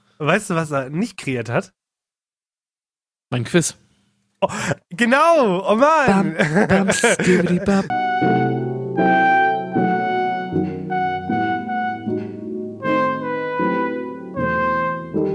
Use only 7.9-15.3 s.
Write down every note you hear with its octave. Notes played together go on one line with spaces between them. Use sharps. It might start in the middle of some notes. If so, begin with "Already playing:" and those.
Already playing: B2 G3 D#4 F#5
C3 F#3 A3 E4
F#3 C4 E4 A4 E5 G5
B2 F#3 A3 F#5
F#2 D#3 F#3
F#5
A2 G3 B3 E4 F#5
F#5
A2 G3 D#4 F#4
D#3 A3 C4 D#4 C5
B4
F#3 A3 C4 E4 G4
E2 B2 A3 C5
D#3 G3 D#4 A4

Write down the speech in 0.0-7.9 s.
weißt du, was er nicht kreiert hat? Mein Quiz. Genau, oh Mann. Bam, bam, skibidi, bab.